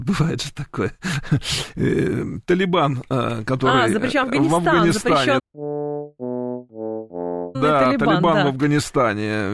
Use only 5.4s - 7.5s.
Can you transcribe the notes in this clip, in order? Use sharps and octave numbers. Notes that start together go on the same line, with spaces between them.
D3
B2
A2
F2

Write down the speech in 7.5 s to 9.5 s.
да, Талибан, Талибан да. в Афганистане.